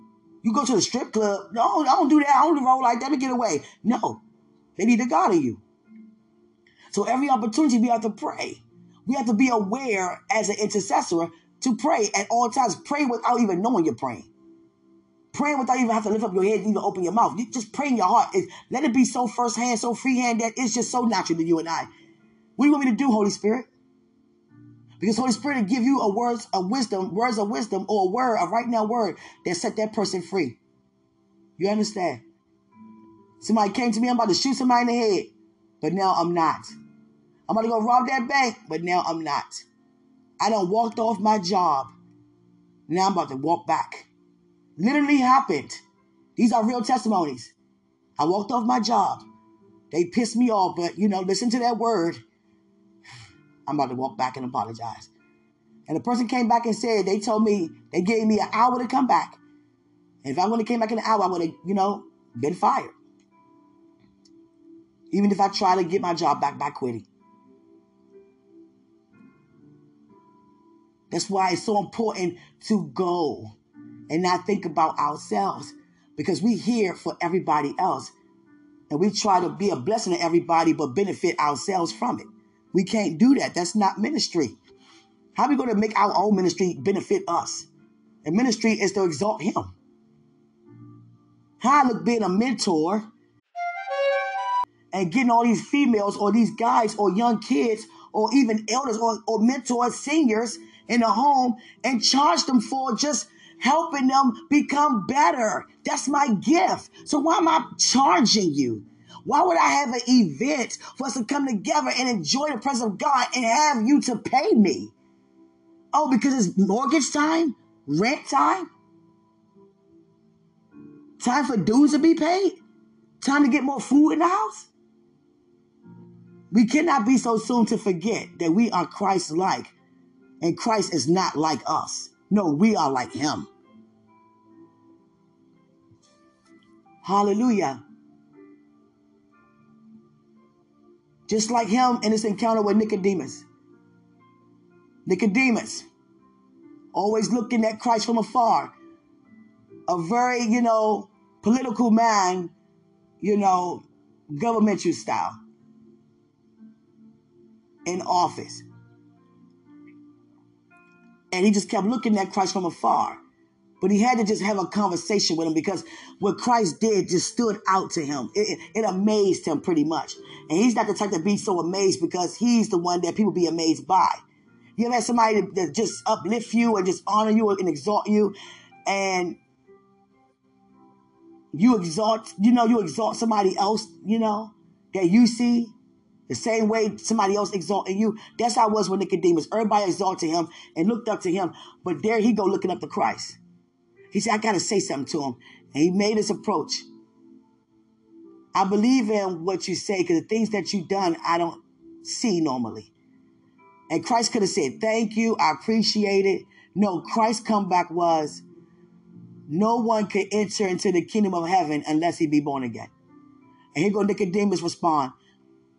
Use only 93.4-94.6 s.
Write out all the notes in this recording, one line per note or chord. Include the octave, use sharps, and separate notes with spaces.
F5
G5
C#5
G5
B5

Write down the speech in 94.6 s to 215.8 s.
and getting all these females or these guys or young kids or even elders or, or mentors, seniors in the home and charge them for just helping them become better. That's my gift. So why am I charging you? Why would I have an event for us to come together and enjoy the presence of God and have you to pay me? Oh, because it's mortgage time? Rent time? Time for dues to be paid? Time to get more food in the house? We cannot be so soon to forget that we are Christ like, and Christ is not like us. No, we are like him. Hallelujah. Just like him in his encounter with Nicodemus. Nicodemus, always looking at Christ from afar. A very, you know, political man, you know, governmental style in office. And he just kept looking at Christ from afar. But he had to just have a conversation with him because what Christ did just stood out to him. It, it, amazed him pretty much. And he's not the type to be so amazed because he's the one that people be amazed by. You ever had somebody that just uplift you and just honor you and exalt you and you exalt, you know, you exalt somebody else, you know, that you see the same way somebody else exalting you. That's how it was with Nicodemus. Everybody exalted him and looked up to him. But there he go looking up to Christ. He said, I got to say something to him. And he made his approach. I believe in what you say because the things that you've done, I don't see normally. And Christ could have said, thank you. I appreciate it. No, Christ's comeback was, no one can enter into the kingdom of heaven unless he be born again. And here go Nicodemus respond,